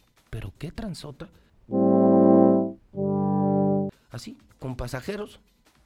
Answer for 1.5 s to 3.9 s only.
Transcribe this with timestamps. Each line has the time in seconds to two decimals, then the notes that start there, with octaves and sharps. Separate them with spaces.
1.71 A2 G3 C4 E4
2.94 G2 D3 G3